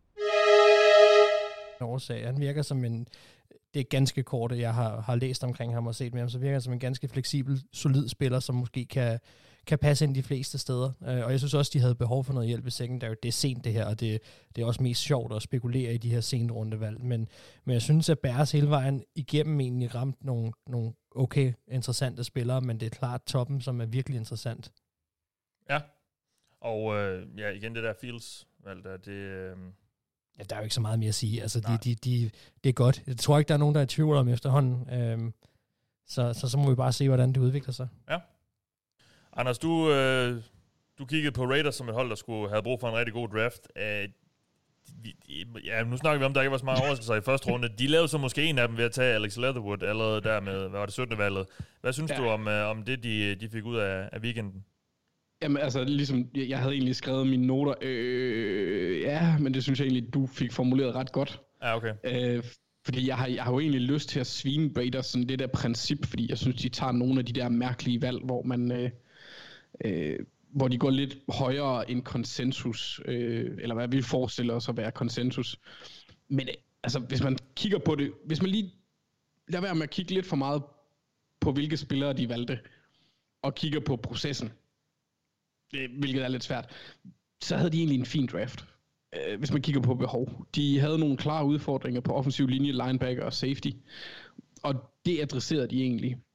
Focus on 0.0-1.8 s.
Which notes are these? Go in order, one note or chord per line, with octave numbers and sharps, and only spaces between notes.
G#4 D#5 E5